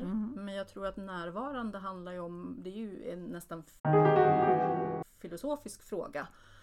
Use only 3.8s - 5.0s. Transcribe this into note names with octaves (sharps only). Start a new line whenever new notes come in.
D#3
G#4
D#3 G4
F#4
C2
G4
E3 F#4
C#2